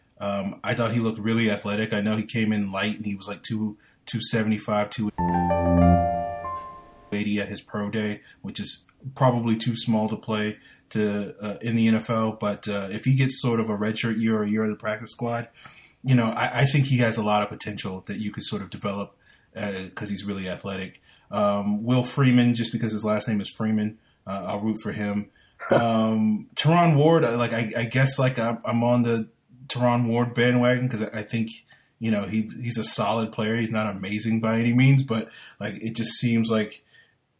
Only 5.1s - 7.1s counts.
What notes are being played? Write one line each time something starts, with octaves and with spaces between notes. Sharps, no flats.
F2 A5
A5
G5
D5
D5
D5
F5
C6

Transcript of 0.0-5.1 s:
Um, I thought he looked really athletic. I know he came in light and he was like two two seventy five, two